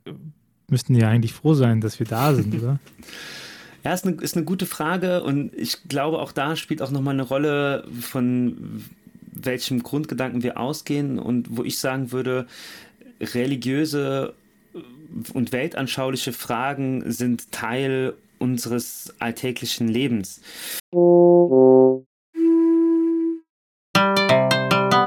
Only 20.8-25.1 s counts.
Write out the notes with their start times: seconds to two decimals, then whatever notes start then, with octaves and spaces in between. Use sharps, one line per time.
20.95 F3
21.50 C3
22.36 E4
23.95 G3
24.16 D5
24.29 C3
24.51 C5
24.71 G3
24.91 B3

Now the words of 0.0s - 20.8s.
müssten wir ja eigentlich froh sein, dass wir da sind, oder? Ja, ist eine, ist eine gute Frage und ich glaube, auch da spielt auch nochmal eine Rolle, von welchem Grundgedanken wir ausgehen und wo ich sagen würde, religiöse und weltanschauliche Fragen sind Teil unseres alltäglichen Lebens